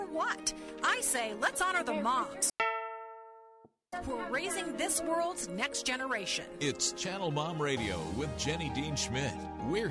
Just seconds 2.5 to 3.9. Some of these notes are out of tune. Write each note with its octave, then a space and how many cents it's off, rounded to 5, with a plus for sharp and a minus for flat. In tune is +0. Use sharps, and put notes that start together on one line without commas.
A4 +35 E5 +20